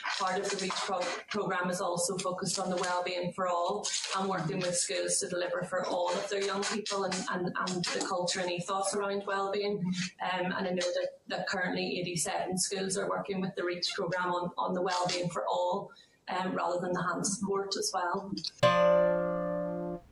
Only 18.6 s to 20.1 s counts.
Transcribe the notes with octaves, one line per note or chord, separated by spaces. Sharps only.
F3 D4 D5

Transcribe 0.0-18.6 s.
part of the REACH pro- programme is also focused on the wellbeing for all and working with schools to deliver for all of their young people and, and, and the culture and ethos around wellbeing. Um, and I know that, that currently 87 schools are working with the REACH programme on, on the wellbeing for all um, rather than the hand support as well.